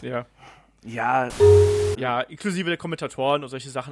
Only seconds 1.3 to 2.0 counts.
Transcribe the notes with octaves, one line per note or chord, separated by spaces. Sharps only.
F#2 G#4